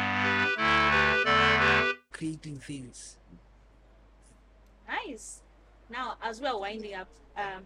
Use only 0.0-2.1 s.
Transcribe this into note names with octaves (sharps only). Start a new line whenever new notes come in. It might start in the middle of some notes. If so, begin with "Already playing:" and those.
Already playing: G2 G3 B3
G4 B4
D2 D3 A3 E4 A4
G4 B4
E2 D3 A3 A4 D5
G4 B4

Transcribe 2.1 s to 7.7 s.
creating things Nice. Now, as we're winding up, um,